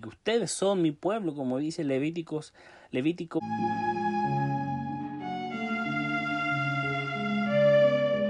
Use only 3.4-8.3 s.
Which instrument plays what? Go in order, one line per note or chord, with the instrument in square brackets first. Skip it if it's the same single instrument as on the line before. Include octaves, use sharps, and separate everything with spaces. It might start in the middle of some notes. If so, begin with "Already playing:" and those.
Already playing: [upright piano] A1 [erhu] G#5
[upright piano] F3
G#3
C#3
F#1
D4
[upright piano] F#3 [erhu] F#5
[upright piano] A3 [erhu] F5
[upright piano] D3
D4
C#3
G#4
G#3
[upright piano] C#3 [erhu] D5
[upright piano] B3
G#3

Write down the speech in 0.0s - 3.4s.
que ustedes son mi pueblo, como dice Levíticos, Levítico